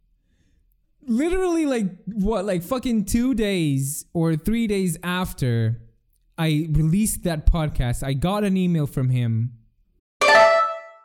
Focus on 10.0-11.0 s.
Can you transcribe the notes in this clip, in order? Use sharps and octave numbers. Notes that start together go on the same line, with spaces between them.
D5
A5
E5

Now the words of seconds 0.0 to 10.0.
Literally like what like fucking two days or three days after i released that podcast i got an email from him